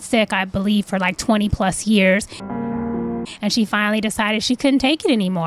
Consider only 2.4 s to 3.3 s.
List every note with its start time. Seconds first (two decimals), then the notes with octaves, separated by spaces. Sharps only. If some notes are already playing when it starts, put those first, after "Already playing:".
Already playing: G#1 G3
2.49 C#3 A#3
2.72 D#2
2.94 F3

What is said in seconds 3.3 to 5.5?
And she finally decided she couldn't take it anymore.